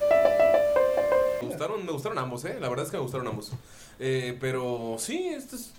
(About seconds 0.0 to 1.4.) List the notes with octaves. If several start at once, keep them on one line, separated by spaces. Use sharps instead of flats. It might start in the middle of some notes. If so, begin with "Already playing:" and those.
Already playing: D5
E5
D5
E5
D5
C5
D5
C5